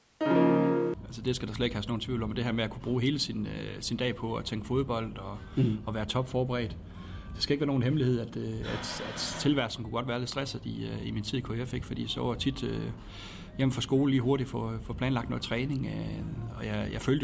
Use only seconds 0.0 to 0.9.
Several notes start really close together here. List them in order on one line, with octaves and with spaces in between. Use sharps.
D#4 C#3 F3 A#3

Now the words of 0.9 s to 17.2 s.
Altså, det skal der slet ikke have nogen tvivl om. Det her med at kunne bruge hele sin, øh, sin dag på at tænke fodbold og, mm. og være top forberedt. Det skal ikke være nogen hemmelighed, at, øh, at, at tilværelsen kunne godt være lidt stresset i, øh, i min tid i KF, ikke? fordi så var tit øh, hjemme fra skole lige hurtigt for, for planlagt noget træning, øh, og jeg, jeg følte